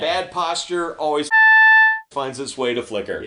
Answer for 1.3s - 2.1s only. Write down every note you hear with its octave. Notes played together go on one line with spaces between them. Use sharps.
A5